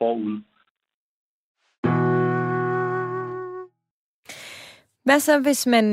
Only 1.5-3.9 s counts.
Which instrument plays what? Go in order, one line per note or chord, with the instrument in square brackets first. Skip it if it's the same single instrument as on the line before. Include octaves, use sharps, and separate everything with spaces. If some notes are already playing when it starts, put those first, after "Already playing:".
[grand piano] B2 E3 [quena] F#4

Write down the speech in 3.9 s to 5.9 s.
Hvad så, hvis man...